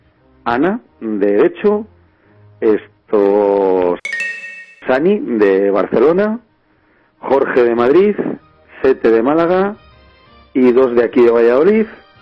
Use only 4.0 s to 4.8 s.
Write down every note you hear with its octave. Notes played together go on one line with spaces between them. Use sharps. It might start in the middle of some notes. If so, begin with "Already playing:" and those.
C#7
A#6
E7